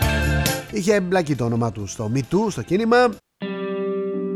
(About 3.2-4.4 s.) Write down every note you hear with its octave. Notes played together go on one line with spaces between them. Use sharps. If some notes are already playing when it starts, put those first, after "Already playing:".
F#3 G3 C4 G4
F#3 B3 D4 G4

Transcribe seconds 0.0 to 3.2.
Είχε εμπλακεί το όνομα του στο MeToo, στο κίνημα,